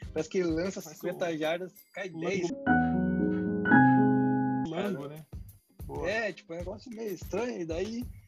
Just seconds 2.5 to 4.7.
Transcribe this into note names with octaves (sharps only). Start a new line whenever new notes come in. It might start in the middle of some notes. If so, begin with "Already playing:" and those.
Already playing: C#4
E2 F#5 F#6
F#3
G#2
G#3
F#6
C3 G#5 G#6
G#3